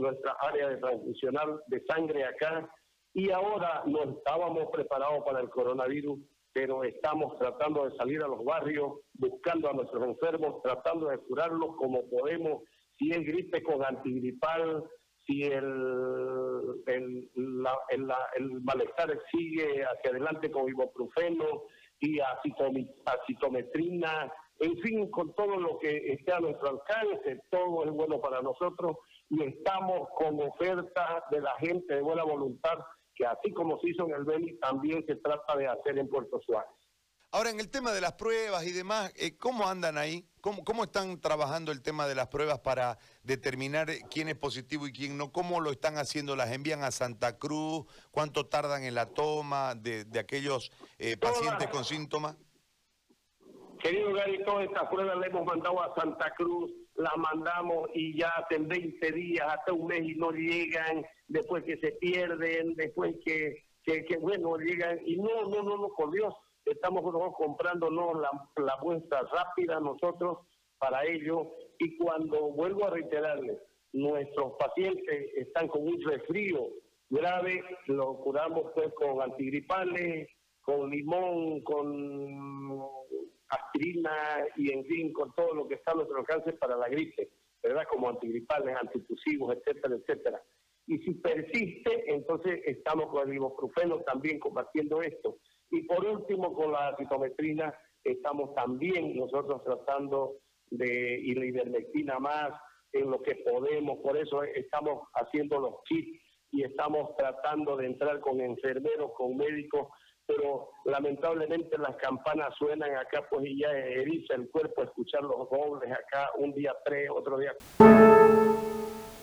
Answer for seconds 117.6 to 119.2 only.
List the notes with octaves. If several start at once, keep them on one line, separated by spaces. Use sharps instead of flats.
A3 G#4 A4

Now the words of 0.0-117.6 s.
nuestra área de transfusional de sangre acá. Y ahora no estábamos preparados para el coronavirus, pero estamos tratando de salir a los barrios, buscando a nuestros enfermos, tratando de curarlos como podemos, si es gripe con antigripal, si el, el, el malestar sigue hacia adelante con ibuprofeno y acitometrina, en fin, con todo lo que esté a nuestro alcance, todo es bueno para nosotros y estamos con oferta de la gente de buena voluntad, que así como se hizo en el Beni, también se trata de hacer en Puerto Suárez. Ahora, en el tema de las pruebas y demás, eh, ¿cómo andan ahí? ¿Cómo, ¿Cómo están trabajando el tema de las pruebas para determinar quién es positivo y quién no? ¿Cómo lo están haciendo? ¿Las envían a Santa Cruz? ¿Cuánto tardan en la toma de, aquellos eh, pacientes con síntomas? Querido Gary, todas estas pruebas las hemos mandado a Santa Cruz, las mandamos y ya hace 20 días, hasta un mes y no llegan, después que se pierden, después que, que, bueno, llegan y no, no, no, no, por Dios estamos comprándonos la, la muestra rápida nosotros para ello y cuando vuelvo a reiterarles, nuestros pacientes están con un resfrío grave, lo curamos pues con antigripales, con limón, con aspirina y en fin, con todo lo que está a nuestro alcance para la gripe, ¿verdad? Como antigripales, antitusivos, etcétera, etcétera. Y si persiste, entonces estamos con el ibuprofeno también combatiendo esto. Y por último, con la citometrina, estamos también nosotros tratando de, y la ivermectina más, en lo que podemos, por eso estamos haciendo los kits y estamos tratando de entrar con enfermeros, con médicos, pero lamentablemente las campanas suenan acá, pues y ya eriza el cuerpo escuchar los dobles acá, un día tres, otro día